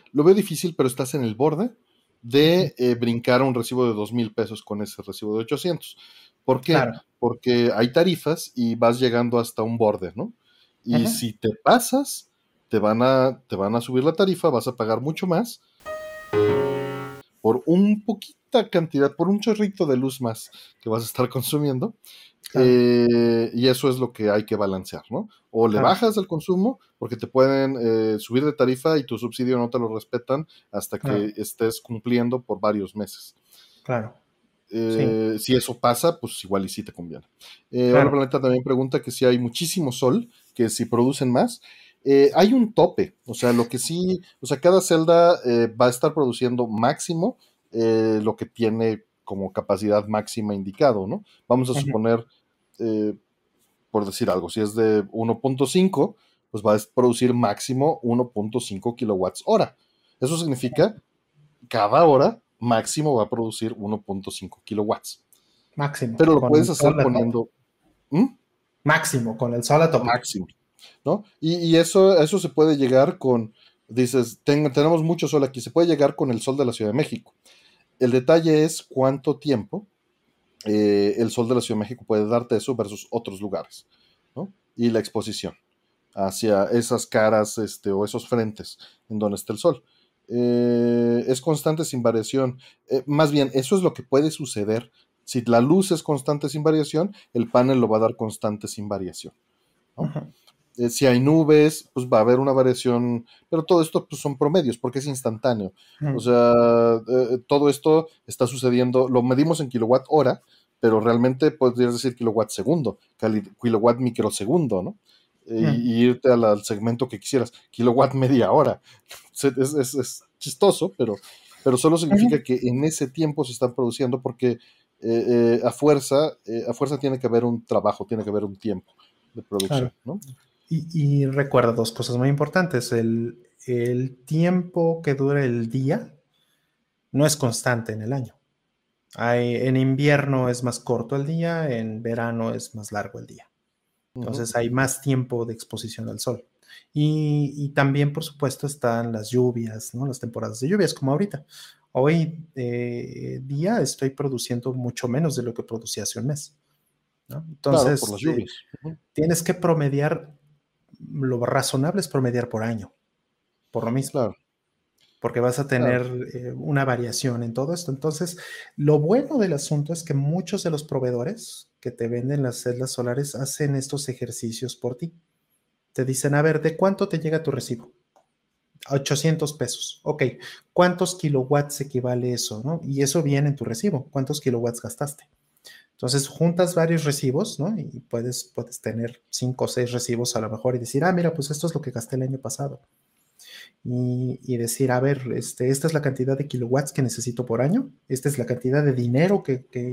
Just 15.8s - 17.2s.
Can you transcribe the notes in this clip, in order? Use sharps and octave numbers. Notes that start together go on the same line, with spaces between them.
D#5
G#2 G#4
F#2 C3